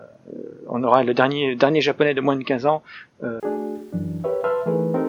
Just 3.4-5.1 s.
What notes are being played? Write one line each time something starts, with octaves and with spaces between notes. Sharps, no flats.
A3 D4 F#4 G#4
F#2 E3 D4
G4 A#4 B4 C#5 E5
B4 E5 A5 C6 E6 F6
E3 A3 D#4 G#4 A#4 B4
C4 D#4 G4 A4 A#4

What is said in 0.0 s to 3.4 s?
on aura le dernier dernier japonais de moins de 15 ans